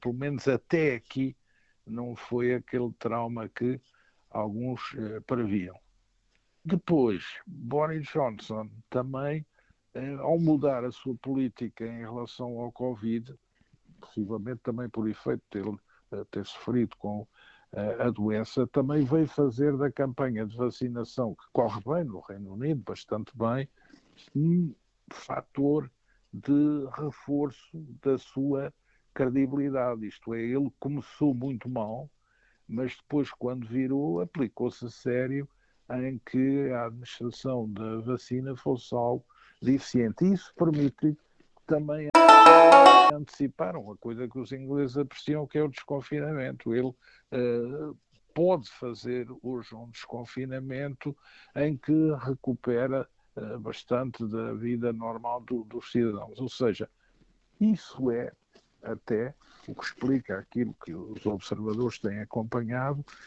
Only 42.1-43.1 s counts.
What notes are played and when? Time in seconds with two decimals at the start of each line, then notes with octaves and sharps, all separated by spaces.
42.15 E4
42.29 A4
42.46 E3
42.72 C#4
42.86 F#4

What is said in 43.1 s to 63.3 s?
antecipar uma coisa que os ingleses apreciam, que é o desconfinamento. Ele uh, pode fazer hoje um desconfinamento em que recupera uh, bastante da vida normal do, dos cidadãos. Ou seja, isso é até o que explica aquilo que os observadores têm acompanhado,